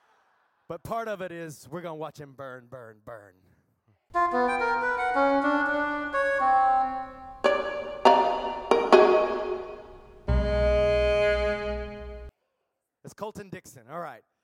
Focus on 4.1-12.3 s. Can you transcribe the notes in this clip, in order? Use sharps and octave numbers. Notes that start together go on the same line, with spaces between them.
F4
B3
G5
A#4
B4
F#5
C#4
D4
D4
C#5
C4
C#5 D5
D5 F5 A#5
A#4
F#4 G#4 D#5
B1 G#3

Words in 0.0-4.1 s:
But part of it is we're going to watch him burn, burn, burn.